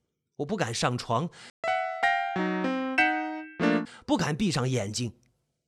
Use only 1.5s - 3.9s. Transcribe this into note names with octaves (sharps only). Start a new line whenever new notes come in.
E5 F#5
F5 G5 A#6
F#3 D#4
C4
D#4 F#5 G6 B6 C#7 E7
F3 A3 A#3 D4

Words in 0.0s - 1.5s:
我不敢上床，